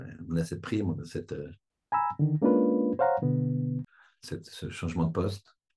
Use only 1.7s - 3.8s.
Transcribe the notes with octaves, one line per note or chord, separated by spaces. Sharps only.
G#5 A#5 B5 E6
D3 D#3
G#3 A#3 C#4 D4 F4 B4
C5 C#5 F5 F#5 A#5
B2 D3 B3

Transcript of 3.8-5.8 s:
ce changement de poste.